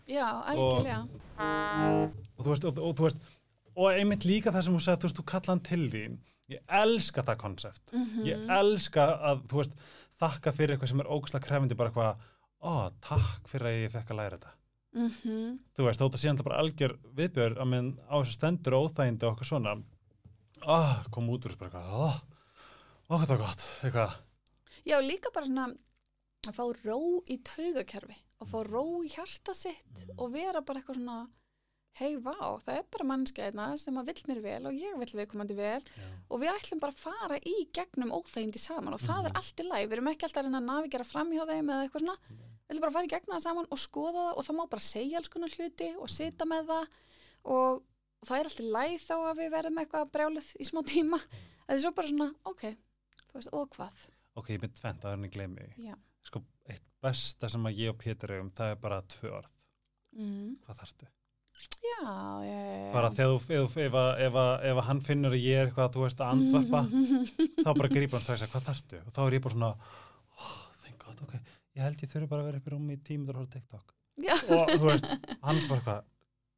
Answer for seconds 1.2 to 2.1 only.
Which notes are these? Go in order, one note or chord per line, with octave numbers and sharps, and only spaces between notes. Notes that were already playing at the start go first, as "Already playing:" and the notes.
D#3 G#3
G#2 D#3 D#4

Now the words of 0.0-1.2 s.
já, algjörlega.